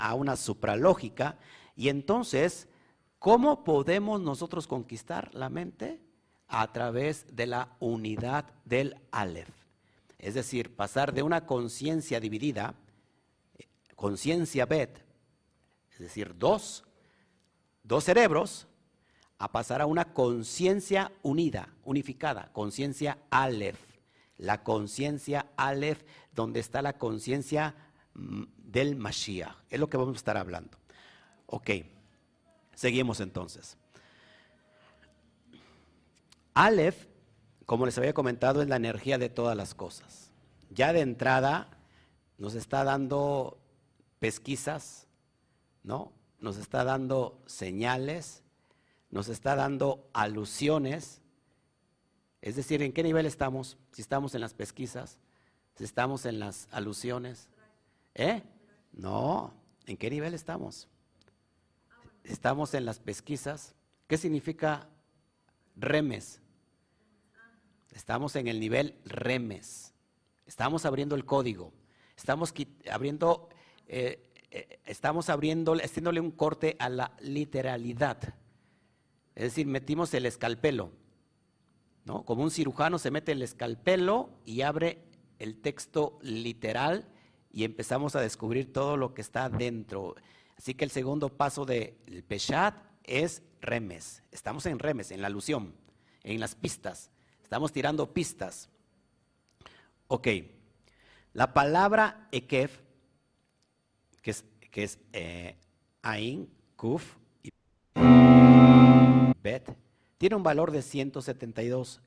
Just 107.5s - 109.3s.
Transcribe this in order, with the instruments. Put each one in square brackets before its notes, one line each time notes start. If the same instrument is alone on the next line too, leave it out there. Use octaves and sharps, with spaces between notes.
[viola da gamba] E2 C3